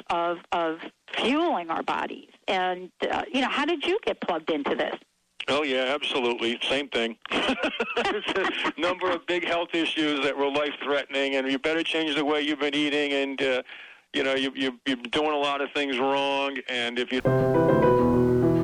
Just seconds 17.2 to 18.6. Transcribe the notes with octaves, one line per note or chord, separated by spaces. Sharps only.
C3 C5
C3
E3 B4
D2 C5
B2 B4
E2
B2
B2
E3